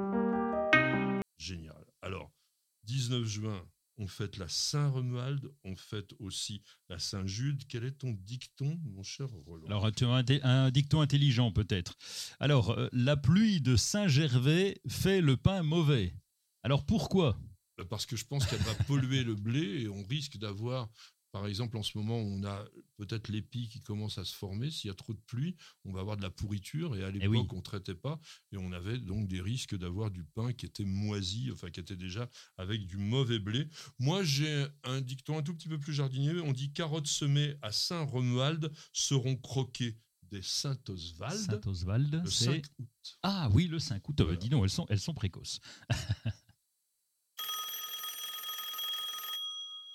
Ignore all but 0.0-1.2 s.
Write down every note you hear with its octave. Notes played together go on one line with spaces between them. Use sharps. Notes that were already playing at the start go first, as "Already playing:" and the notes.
Already playing: G3
A#3
G4
D#5
C3 D#4
G3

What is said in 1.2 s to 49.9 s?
géniale. Alors, 19 juin, on fête la Saint-Romuald, on fête aussi la Saint-Jude. Quel est ton dicton, mon cher Roland? Alors, tu as un, dicton intelligent peut-être. Alors, euh, la pluie de Saint-Gervais fait le pain mauvais. Alors pourquoi? Euh, Parce que je pense qu'elle va polluer le blé et on risque d'avoir, par exemple, en ce moment, on a peut-être l'épi qui commence à se former. S'il y a trop de pluie, on va avoir de la pourriture. Et à l'époque, oui. on ne traitait pas et on avait donc des risques d'avoir du pain qui était moisi, enfin qui était déjà avec du mauvais blé. Moi, j'ai un dicton un tout petit peu plus jardinier. On dit carottes semées à Saint-Romuald seront croquées des Saint-Oswald Saint-Oswald, le c'est... 5 août. Ah oui, le 5 août. Euh, Voilà. dis donc, elles sont, elles sont précoces.